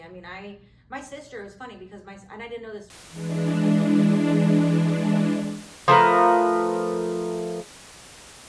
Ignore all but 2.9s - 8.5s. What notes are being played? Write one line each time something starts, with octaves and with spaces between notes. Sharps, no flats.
E3 G#3 D4
F3 A3 A#4 B4